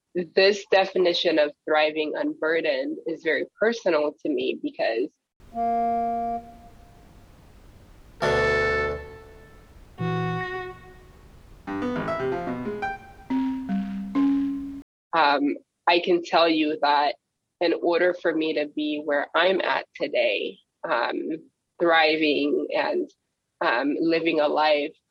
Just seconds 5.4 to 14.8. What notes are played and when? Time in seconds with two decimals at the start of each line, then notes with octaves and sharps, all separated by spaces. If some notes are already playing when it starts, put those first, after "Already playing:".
5.54 A#3
8.22 D2 B2 D3 A4
9.99 A#2 E3 F#4
10.41 A#6
11.67 G2
11.82 B3
11.96 G#1
12.08 E5
12.19 C3
12.32 F3
12.47 B2
12.65 G#3
12.82 G5
13.30 C4
13.69 G3
14.15 C#4